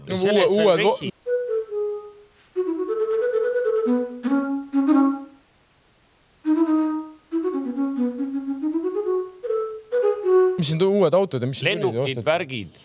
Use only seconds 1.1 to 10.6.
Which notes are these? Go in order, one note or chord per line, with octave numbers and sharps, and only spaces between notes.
B4
A4
G#4
F#4
E4
F#4
A4
A4
A4
B4
A4
B4
B4
A4
A4
B3
B3
C#4
C#4
D#4
C#4
D#4
E4
D#4
E4
F#4
C#4
B3
C#4
B3
C#4
C#4
C#4
D#4
E4
F#4
G#4
F#4
B4
A4
B4
G#4
F#4